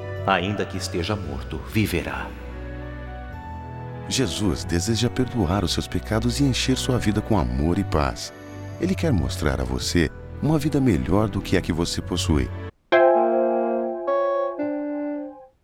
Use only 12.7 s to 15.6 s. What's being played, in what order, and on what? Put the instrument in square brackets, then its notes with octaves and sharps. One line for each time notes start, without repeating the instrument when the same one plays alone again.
[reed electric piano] F4 E5 [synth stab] C5 G5 G#5
[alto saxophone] A#3
C#5
D4